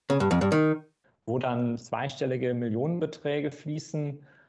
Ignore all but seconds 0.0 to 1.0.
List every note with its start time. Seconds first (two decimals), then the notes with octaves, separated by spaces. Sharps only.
0.10 C#3
0.20 G2
0.31 F2
0.41 G2
0.52 D#3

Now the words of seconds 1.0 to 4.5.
wo dann zweistellige Millionenbeträge fließen,